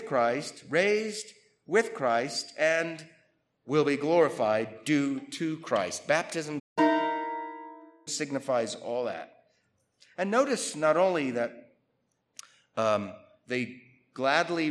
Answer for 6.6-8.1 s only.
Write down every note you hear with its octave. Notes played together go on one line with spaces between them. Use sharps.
D#4 E4 A#4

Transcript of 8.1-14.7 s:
signifies all that. And notice not only that um, they gladly